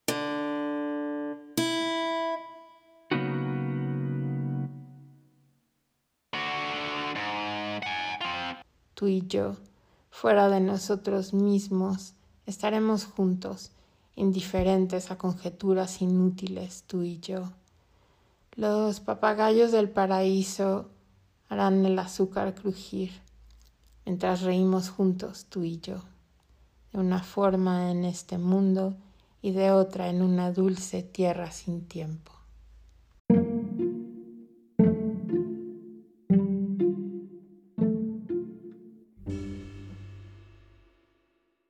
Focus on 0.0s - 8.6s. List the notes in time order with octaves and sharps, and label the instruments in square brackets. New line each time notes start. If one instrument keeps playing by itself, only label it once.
[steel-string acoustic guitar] D3
E4
[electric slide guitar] C#3 F#3 A#3 B3 D#4 F#4
[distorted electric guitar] D3 F#4
G#2
F#5 G#5
C4 F4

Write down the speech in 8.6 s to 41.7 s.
Tú y yo, fuera de nosotros mismos, estaremos juntos, indiferentes a conjeturas inútiles, tú y yo. Los papagayos del paraíso harán el azúcar crujir, mientras reímos juntos, tú y yo, de una forma en este mundo y de otra en una dulce tierra sin tiempo.